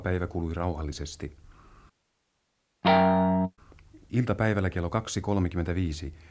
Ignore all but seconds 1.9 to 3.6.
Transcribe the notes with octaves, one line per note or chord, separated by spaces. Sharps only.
F#2 F4 A#4 E5 G5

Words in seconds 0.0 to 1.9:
päivä kului rauhallisesti.